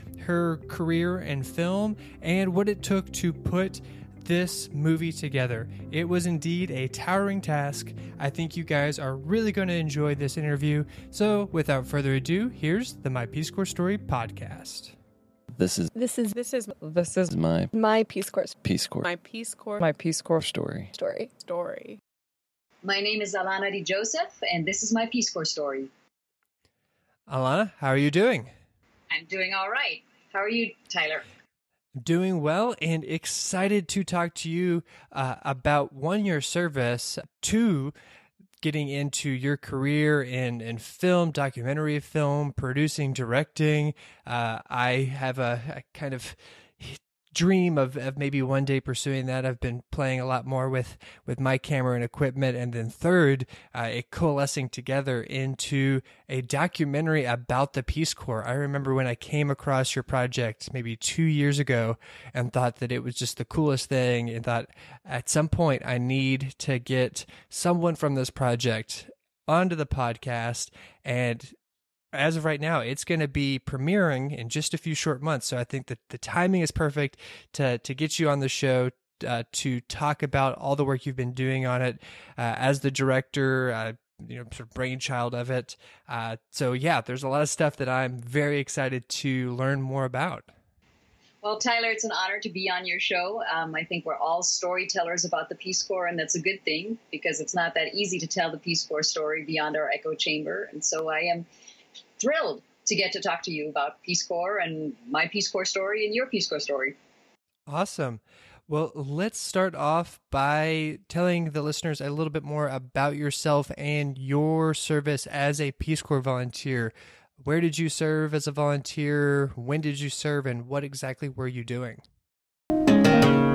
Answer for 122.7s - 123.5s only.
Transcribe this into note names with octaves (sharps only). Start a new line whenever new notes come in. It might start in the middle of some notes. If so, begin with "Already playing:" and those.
Already playing: D#4 F4
G#3 C#4
D#3
A#3
C#3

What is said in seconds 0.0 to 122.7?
her career in film, and what it took to put this movie together. It was indeed a towering task. I think you guys are really going to enjoy this interview. So, without further ado, here's the My Peace Corps Story podcast. This is This is This is this is my my Peace Corps Peace Corps my Peace Corps my Peace Corps story. story. story. My name is Alana D. Joseph, and this is my Peace Corps story. Alana, how are you doing? I'm doing all right. How are you, Tyler? Doing well and excited to talk to you uh, about one, year service, two, getting into your career in, in film, documentary film, producing, directing. Uh, I have a, a kind of dream of, of maybe one day pursuing that. I've been playing a lot more with, with my camera and equipment. And then third, uh, it coalescing together into a documentary about the Peace Corps. I remember when I came across your project maybe two years ago and thought that it was just the coolest thing and thought at some point I need to get someone from this project onto the podcast and as of right now, it's going to be premiering in just a few short months. So I think that the timing is perfect to to get you on the show uh, to talk about all the work you've been doing on it uh, as the director. Uh, you know, sort of brainchild of it. Uh, so yeah, there's a lot of stuff that I'm very excited to learn more about. Well, Tyler, it's an honor to be on your show. Um, I think we're all storytellers about the Peace Corps, and that's a good thing because it's not that easy to tell the Peace Corps story beyond our echo chamber. And so I am thrilled to get to talk to you about Peace Corps and my Peace Corps story and your Peace Corps story. Awesome. Well, let's start off by telling the listeners a little bit more about yourself and your service as a Peace Corps volunteer. Where did you serve as a volunteer? When did you serve? And what exactly were you doing?